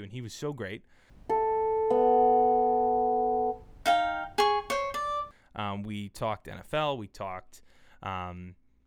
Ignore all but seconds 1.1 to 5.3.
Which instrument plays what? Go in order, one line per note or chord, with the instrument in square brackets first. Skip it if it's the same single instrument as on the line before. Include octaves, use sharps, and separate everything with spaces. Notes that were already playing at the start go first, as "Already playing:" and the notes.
[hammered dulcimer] A4
B3
[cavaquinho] D#4 F5 G5
G#4 C#6
C5 C#5
D5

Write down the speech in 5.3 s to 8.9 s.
Um, we talked NFL. We talked um,